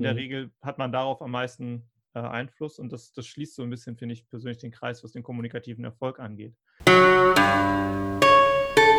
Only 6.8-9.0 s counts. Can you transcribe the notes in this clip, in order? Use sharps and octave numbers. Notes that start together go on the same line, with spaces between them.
F#3
G2
C#5
A4